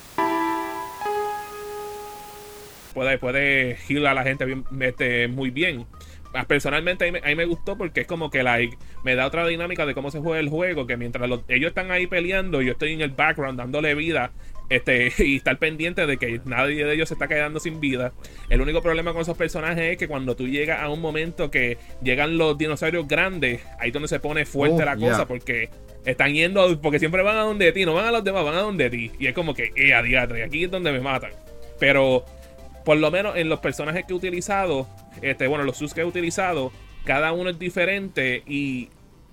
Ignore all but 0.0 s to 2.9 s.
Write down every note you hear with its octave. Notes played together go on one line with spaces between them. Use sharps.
E4 G4 A5 B5
G#4 G#5